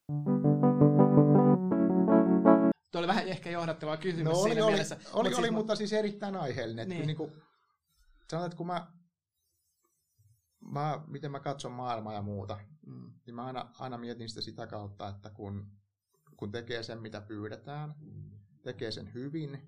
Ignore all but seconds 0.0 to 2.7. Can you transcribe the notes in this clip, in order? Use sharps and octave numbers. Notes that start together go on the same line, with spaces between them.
D3
G3 B3
D3
G3 B3
D3
G3 B3
D3
G3 B3
F#3
A3 C#4 E4
F#3
A3 C#4 E4
F#3
A3 C#4 E4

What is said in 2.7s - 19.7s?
Tuo oli vähän ehkä johdattava kysymys no, oli, siinä oli, mielessä. Oli, oli, siis, mutta siis erittäin aiheellinen. Niin. Niin kuin, sanotaan, että kun mä mä, miten mä katson maailmaa ja muuta, mm. niin mä aina, aina mietin sitä sitä kautta, että kun, kun tekee sen, mitä pyydetään, tekee sen hyvin